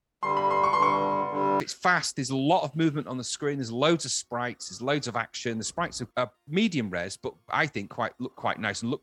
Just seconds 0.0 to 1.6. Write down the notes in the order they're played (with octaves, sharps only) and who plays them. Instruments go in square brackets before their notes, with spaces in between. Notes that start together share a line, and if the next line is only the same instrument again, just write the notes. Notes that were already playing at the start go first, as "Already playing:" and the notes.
[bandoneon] G2 D3 G3 [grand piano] C6
[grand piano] B5
C6
C#6
C6
[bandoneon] G2 D3 G3 [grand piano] C#6
[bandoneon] G2 D3 G3